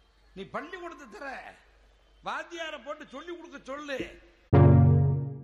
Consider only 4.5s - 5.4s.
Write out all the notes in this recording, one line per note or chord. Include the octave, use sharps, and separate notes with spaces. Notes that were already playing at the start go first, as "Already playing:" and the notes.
F#2 A#2 C#3 A#3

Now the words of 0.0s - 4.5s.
நீ பள்ளிக்கூடத்தை தர. வாத்தியாரை போட்டு சொல்லி கொடுக்க சொல்லு.